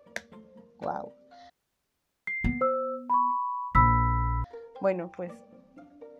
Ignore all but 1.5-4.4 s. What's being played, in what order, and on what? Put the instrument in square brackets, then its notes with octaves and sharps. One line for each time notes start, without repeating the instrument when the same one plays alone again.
[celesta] C7
[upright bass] B3
[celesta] C5 E6
B5 C#6
[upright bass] A#1 [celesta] B5 E6 B6